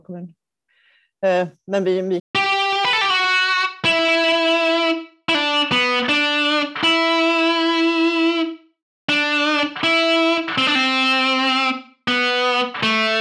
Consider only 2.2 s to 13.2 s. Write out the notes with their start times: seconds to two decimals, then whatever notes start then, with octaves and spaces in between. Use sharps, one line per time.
2.35 G4
2.85 B4
2.93 A4
3.01 G4
3.10 F#4
3.85 E4
5.29 E4
5.35 D4
5.72 B3
6.09 D4
6.83 E4
9.09 D4
9.84 E4
10.58 C4
10.67 D4
10.75 C4
12.08 B3
12.83 A3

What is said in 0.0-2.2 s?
kommun. Eh, men vi, vi